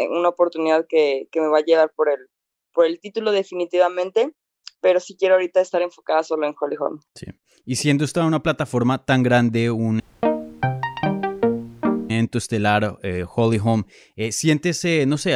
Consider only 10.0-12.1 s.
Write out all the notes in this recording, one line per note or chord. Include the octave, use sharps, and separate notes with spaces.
A#3 D#4
C3 G5
A#5
A#5
D#3 G3 G5
G4
A#2 A#4
G3 A#3 D#4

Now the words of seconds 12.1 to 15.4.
evento estelar, eh, Holly Home, eh, ¿sientes, eh, no sé,